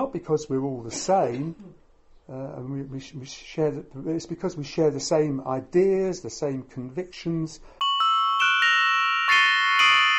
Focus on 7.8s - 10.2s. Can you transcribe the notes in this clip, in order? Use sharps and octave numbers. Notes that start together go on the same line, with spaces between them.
C#6 F#7
E6
F6 F#6 D7 E7 G7
F6 A#6 F7
C#6 A6 C7 C#7 D#7 G7
D#6 C7 D7 D#7 F#7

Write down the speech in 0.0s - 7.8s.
not because we're all the same, uh, and we, we, we share. The, it's because we share the same ideas, the same convictions